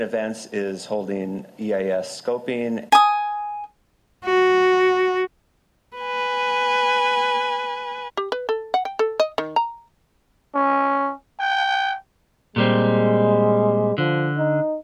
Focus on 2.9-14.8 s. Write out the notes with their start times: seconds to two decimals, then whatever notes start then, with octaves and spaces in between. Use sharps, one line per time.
2.92 G#5 D#6
4.25 F#4
5.98 B4 G#5
8.17 G4
8.32 B4
8.49 A4
8.74 F#5
8.85 G5
8.99 A4
9.20 D#5
9.38 D#3
9.56 A#5
10.55 C#4
11.40 G5
12.56 A#2 G3 G#3 C4
13.98 D3 F3
14.37 D#4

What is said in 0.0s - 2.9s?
events is holding EIS scoping